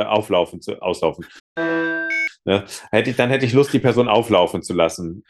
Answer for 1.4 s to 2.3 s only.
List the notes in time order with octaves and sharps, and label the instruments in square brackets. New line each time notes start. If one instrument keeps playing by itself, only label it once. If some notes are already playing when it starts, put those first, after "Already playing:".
[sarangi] E3 [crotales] G6
[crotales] G6
C#7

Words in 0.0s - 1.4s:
auflaufen zu, auslaufen.